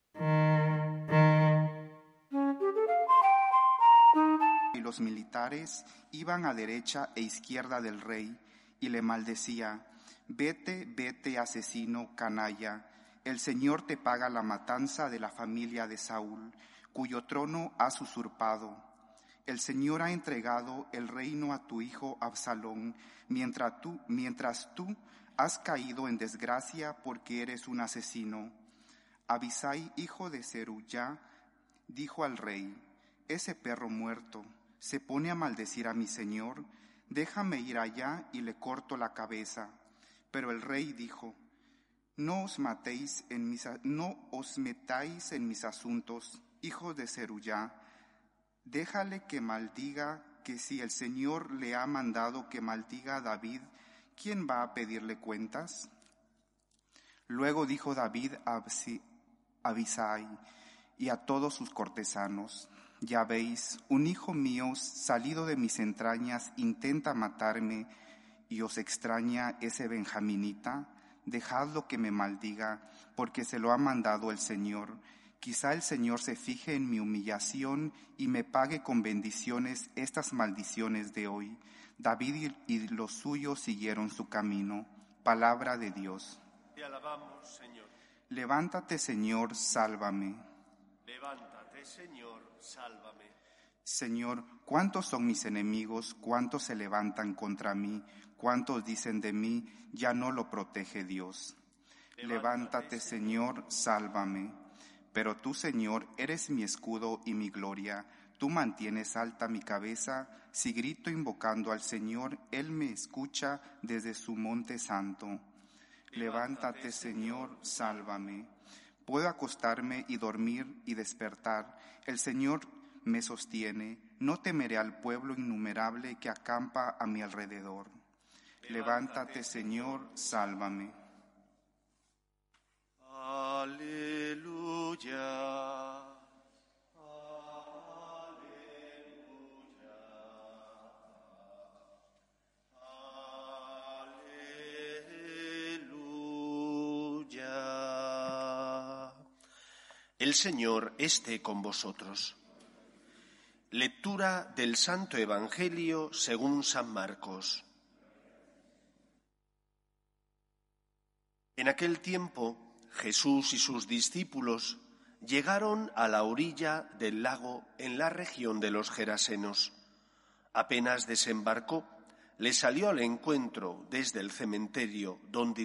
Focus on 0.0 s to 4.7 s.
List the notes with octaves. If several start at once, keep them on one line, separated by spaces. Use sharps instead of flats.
D#3
D#3
C#4
G4
A4
F5
C6
G5
C6
A#5
D#4
A5